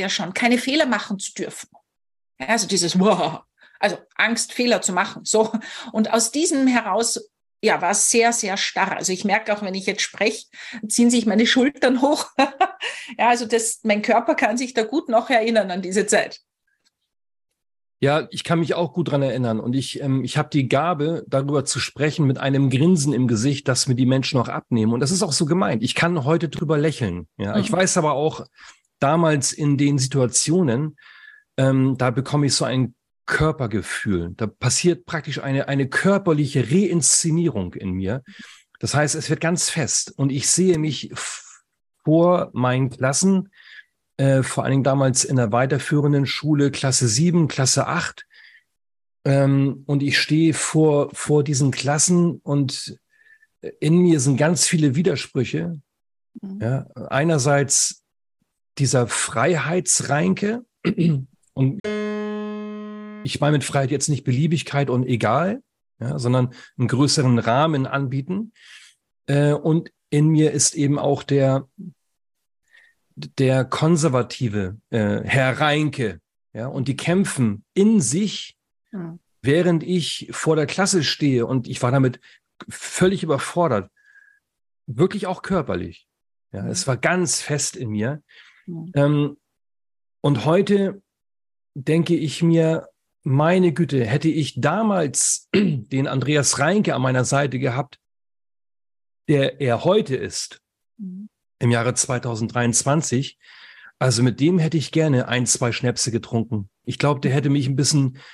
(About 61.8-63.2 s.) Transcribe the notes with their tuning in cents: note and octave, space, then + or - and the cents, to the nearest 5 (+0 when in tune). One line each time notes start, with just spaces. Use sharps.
G#3 +20